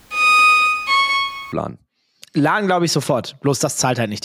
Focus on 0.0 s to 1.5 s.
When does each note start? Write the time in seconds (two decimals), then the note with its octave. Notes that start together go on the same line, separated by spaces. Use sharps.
0.14 D#6
0.88 C#6